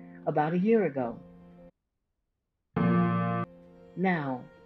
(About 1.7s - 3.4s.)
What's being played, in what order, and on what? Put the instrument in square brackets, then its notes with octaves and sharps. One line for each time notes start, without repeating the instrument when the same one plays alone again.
[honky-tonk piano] A#2 [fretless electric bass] F3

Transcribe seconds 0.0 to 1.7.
about a year ago.